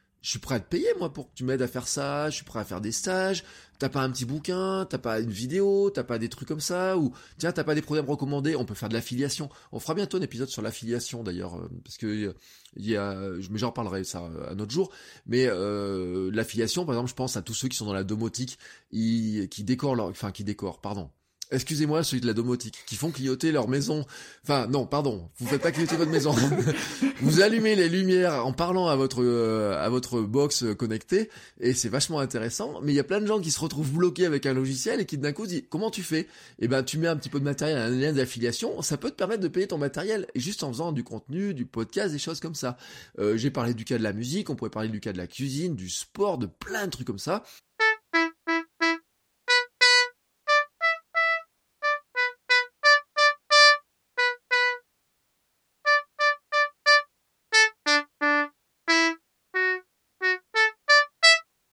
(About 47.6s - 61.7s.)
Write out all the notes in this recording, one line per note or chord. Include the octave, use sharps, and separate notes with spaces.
A4
E4
E4
E4
B4
B4
D5
E5
E5
D5
B4
B4
D5
D5
D5
B4
B4
D5
D5
D5
D5
A4
D4
D4
E4
F#4
F#4
A4
D5
E5